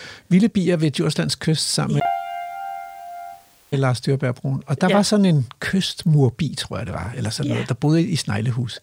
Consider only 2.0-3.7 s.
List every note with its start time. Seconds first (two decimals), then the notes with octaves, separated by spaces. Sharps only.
2.01 F5 G5